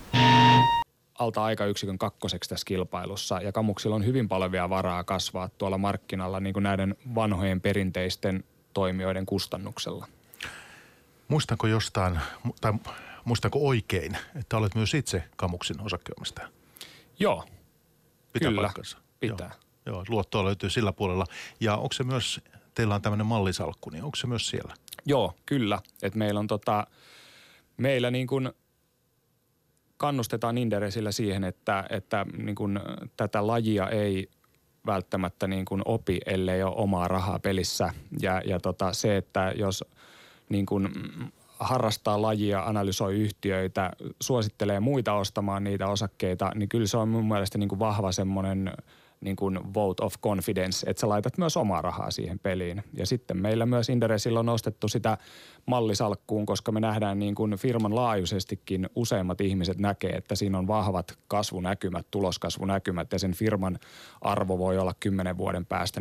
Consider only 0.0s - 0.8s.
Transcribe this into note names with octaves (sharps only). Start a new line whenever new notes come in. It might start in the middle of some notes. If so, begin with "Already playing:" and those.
B2 D3 A#5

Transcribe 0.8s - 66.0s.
alta aikayksikön kakkoseksi tässä kilpailussa ja Kamuksilla on hyvin paljon vielä varaa kasvaa tuolla markkinalla niin kuin näiden vanhojen perinteisten toimijoiden kustannuksella. Muistanko jostain, tai muistanko oikein, että olet myös itse Kamuksin osakkeenomistaja? Joo, Pitää kyllä, paikkansa. pitää. Joo, joo, luottoa löytyy sillä puolella. Ja onko se myös, teillä on tämmöinen mallisalkku, niin onko se myös siellä? Joo, kyllä. Et meillä on tota, meillä niin kuin– kannustetaan Inderesillä siihen, että, että niin kuin tätä lajia ei välttämättä niin kuin opi, ellei ole omaa rahaa pelissä. Ja, ja tota, se, että jos niin kuin harrastaa lajia, analysoi yhtiöitä, suosittelee muita ostamaan niitä osakkeita, niin kyllä se on mun mielestä niin kuin vahva semmoinen– niin kuin vote of confidence, että sä laitat myös omaa rahaa siihen peliin. Ja sitten meillä myös Inderesillä on nostettu sitä mallisalkkuun, koska me nähdään niin kuin firman laajuisestikin useimmat ihmiset näkee, että siinä on vahvat kasvunäkymät, tuloskasvunäkymät ja sen firman arvo voi olla kymmenen vuoden päästä